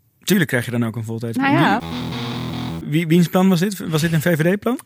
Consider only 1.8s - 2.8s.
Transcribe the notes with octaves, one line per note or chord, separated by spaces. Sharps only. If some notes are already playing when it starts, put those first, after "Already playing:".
Already playing: E2
B2 B3
B2 A#3
E2
B2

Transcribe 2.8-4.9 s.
Wie, wie, wiens plan was dit? Was dit een VVD-plan?